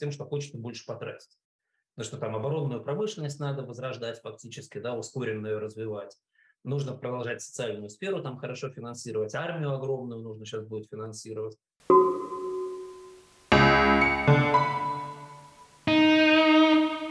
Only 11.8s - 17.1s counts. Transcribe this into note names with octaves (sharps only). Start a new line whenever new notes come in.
F#4
C#2
C#7
D3
B5
D#4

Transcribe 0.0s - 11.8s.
тем, что хочется больше потратить. Потому что там оборонную промышленность надо возрождать фактически, да, ускоренно ее развивать. Нужно продолжать социальную сферу там хорошо финансировать, армию огромную нужно сейчас будет финансировать.